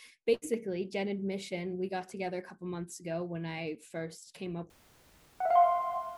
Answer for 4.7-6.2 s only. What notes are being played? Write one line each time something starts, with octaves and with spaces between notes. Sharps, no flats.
F#5
E5
F5
C6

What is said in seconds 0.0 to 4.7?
basically, Gen Admission, we got together a couple months ago when I first came up